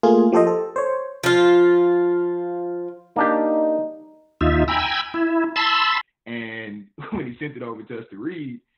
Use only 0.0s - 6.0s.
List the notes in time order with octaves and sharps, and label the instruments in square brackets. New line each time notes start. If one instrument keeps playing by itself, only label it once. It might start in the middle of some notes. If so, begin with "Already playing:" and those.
[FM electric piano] A3 A#3 F4 G#4
F3 G4 A4 C5 D#5
A4
C5 C#5
[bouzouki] F3 F4
[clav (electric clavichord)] A#3 D4 G4 [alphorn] D#4
[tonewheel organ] D#2 D#4 F4 E5
G5 G#5 A#5 B5 E6
E4
A5 B5 C6 E6